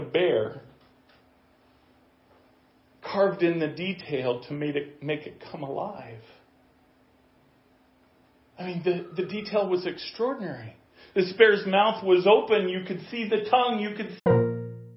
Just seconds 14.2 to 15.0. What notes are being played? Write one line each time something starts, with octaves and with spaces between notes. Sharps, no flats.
A#2 F3 A#4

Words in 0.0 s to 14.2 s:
a bear, carved in the detail to make it, make it come alive. I mean, the, the detail was extraordinary. The bear's mouth was open. You could see the tongue. You could